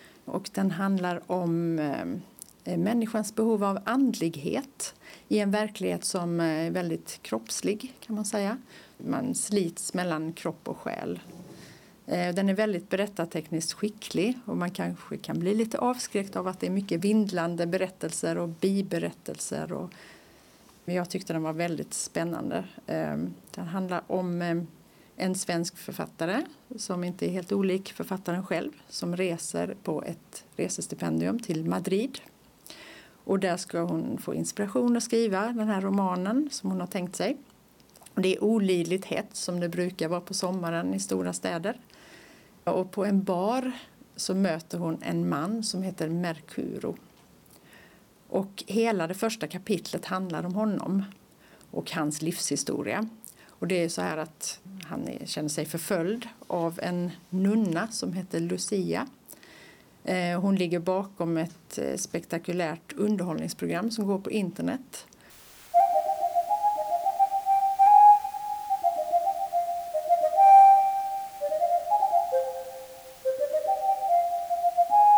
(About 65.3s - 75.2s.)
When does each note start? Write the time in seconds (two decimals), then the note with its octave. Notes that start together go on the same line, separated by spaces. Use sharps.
65.74 F5
65.80 G5
65.94 D#5
66.07 G5
66.21 F5
66.35 F5
66.49 G#5
66.63 G#5
66.77 D#5
66.90 F5
67.05 G5
67.18 G5
67.46 G5
67.79 G5
67.87 G#5
68.70 G5
68.83 F5
68.97 D#5
69.12 F5
69.25 G5
69.52 F5
69.94 D#5
70.09 F5
70.22 D#5
70.36 G5
71.41 D5
71.50 D#5
71.60 F5
71.70 F5
71.90 G#5
72.01 G5
72.12 F5
72.32 C5
73.25 C5
73.39 D5
73.53 D#5
73.67 G5
73.87 G5
74.08 F5
74.49 F5
74.63 F5
74.77 F5
74.91 G#5